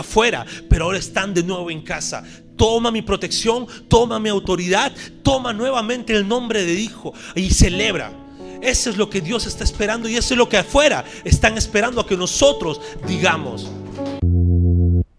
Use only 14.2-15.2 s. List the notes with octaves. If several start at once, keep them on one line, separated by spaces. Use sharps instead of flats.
F2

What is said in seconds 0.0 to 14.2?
afuera, pero ahora están de nuevo en casa. Toma mi protección, toma mi autoridad, toma nuevamente el nombre de hijo y celebra. Eso es lo que Dios está esperando y eso es lo que afuera están esperando a que nosotros digamos.